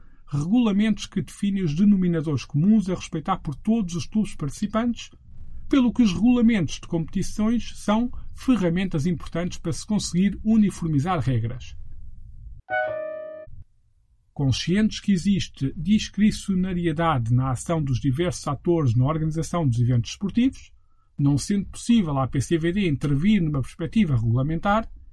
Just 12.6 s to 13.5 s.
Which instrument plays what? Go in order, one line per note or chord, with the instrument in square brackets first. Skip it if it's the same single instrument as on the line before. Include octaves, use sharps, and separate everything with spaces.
[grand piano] D#5 [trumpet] F#5
[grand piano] D5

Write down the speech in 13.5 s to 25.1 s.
Conscientes que existe discricionariedade na ação dos diversos atores na organização dos eventos esportivos, não sendo possível a PCVD intervir numa perspectiva regulamentar,